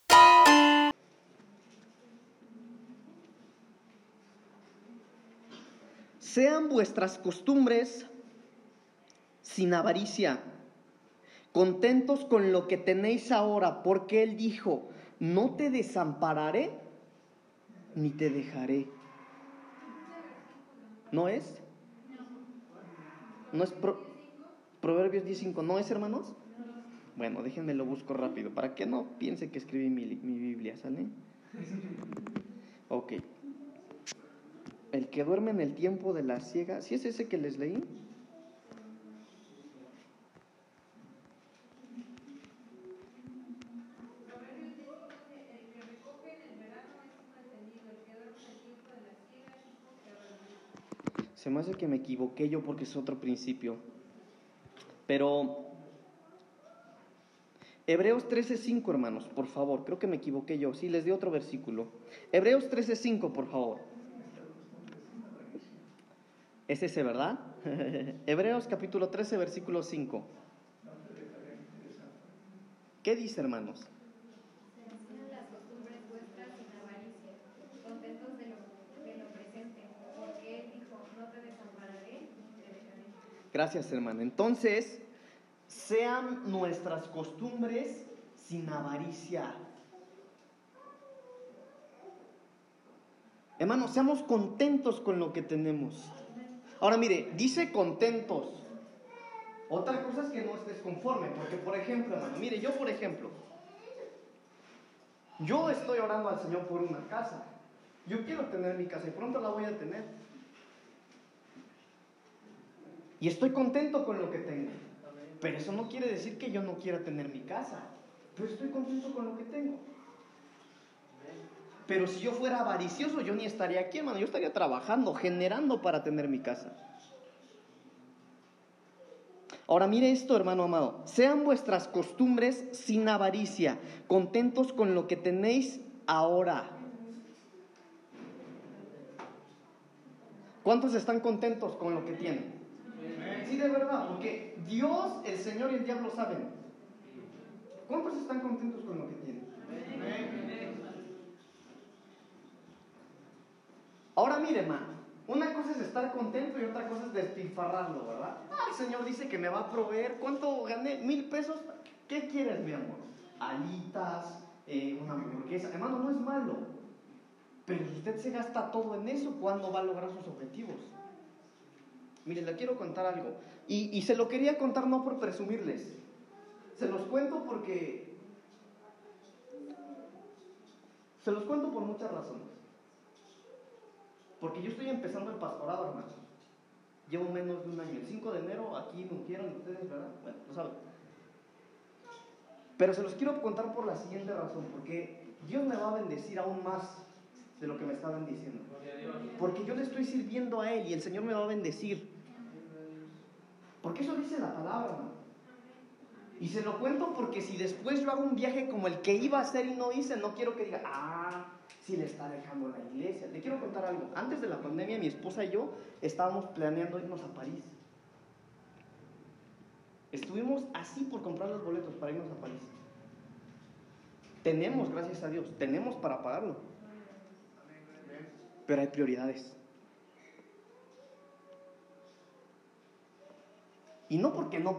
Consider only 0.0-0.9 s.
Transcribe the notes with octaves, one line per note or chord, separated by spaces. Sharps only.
F4 D#5 B5
D4 C6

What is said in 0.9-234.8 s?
Sean vuestras costumbres sin avaricia, contentos con lo que tenéis ahora, porque Él dijo, no te desampararé ni te dejaré. ¿No es? ¿No es Proverbios 10.5? ¿No es, hermanos? Bueno, déjenme lo busco rápido, para que no piense que escribí mi, mi Biblia, ¿sale? Ok. El que duerme en el tiempo de la ciega, ¿sí es ese que les leí? Se me hace que me equivoqué yo porque es otro principio. Pero Hebreos 13:5, hermanos, por favor, creo que me equivoqué yo. Sí, les di otro versículo. Hebreos 13:5, por favor. Es ese, ¿verdad? Hebreos capítulo 13, versículo 5. ¿Qué dice, hermanos? Gracias, hermano. Entonces, sean nuestras costumbres sin avaricia. Hermanos, seamos contentos con lo que tenemos. Ahora mire, dice contentos. Otra cosa es que no estés conforme, porque por ejemplo, hermano, mire, yo por ejemplo, yo estoy orando al Señor por una casa. Yo quiero tener mi casa y pronto la voy a tener. Y estoy contento con lo que tengo. Pero eso no quiere decir que yo no quiera tener mi casa. Pero estoy contento con lo que tengo. Pero si yo fuera avaricioso, yo ni estaría aquí, hermano. Yo estaría trabajando, generando para tener mi casa. Ahora mire esto, hermano amado. Sean vuestras costumbres sin avaricia, contentos con lo que tenéis ahora. ¿Cuántos están contentos con lo que tienen? Sí, de verdad, porque Dios, el Señor y el diablo saben. ¿Cuántos están contentos con lo que tienen? Ahora mire, hermano, una cosa es estar contento y otra cosa es despilfarrarlo, ¿verdad? Ah, el Señor dice que me va a proveer. ¿Cuánto gané? ¿Mil pesos? ¿Qué quieres, mi amor? Alitas, eh, una hamburguesa. Hermano, no es malo. Pero si usted se gasta todo en eso, ¿cuándo va a lograr sus objetivos? Mire, le quiero contar algo. Y, se lo quería contar no por presumirles. Se los cuento porque... Se los cuento por muchas razones. Porque yo estoy empezando el pastorado, hermano. Llevo menos de un año. El 5 de enero aquí me ungieron ustedes, ¿verdad? Bueno, lo saben. Pero se los quiero contar por la siguiente razón. Porque Dios me va a bendecir aún más de lo que me está bendiciendo. Porque yo le estoy sirviendo a Él y el Señor me va a bendecir. Porque eso dice la palabra, Y se lo cuento porque si después yo hago un viaje como el que iba a hacer y no hice, no quiero que diga, ah, si le está dejando la iglesia. Le quiero contar algo. Antes de la pandemia, mi esposa y yo estábamos planeando irnos a París. Estuvimos así por comprar los boletos para irnos a París. Tenemos, gracias a Dios, tenemos para pagarlo. Pero hay prioridades. Y no porque no